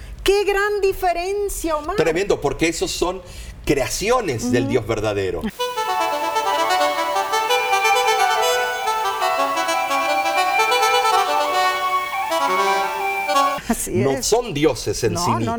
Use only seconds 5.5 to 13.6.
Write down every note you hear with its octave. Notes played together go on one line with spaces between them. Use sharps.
B4
A4 A5
F#4
E4
D4
E4
A4
G4 B5
D4
E4
C#6
F#4
D4 C#6
E4 B5
G4 A5
A4 A5
B4 G5
G4
A4
B4
A5
A4
G5
G4 F#5
A4
B4 E5
F#5
G5
A4 A5
G4 B5
F#4 E5
C#4
E4 F#5
E4
G5
C#4 G5
E4
D4
E4 G5
F#4
A4
B4
A4
B4
A4
F#4
G4
D4 A5
D4
C#6
F#4
G5
A5
E4 B5
C#4
F#3 C#6
G3
G5
A5
G5
D4
C#4 F#5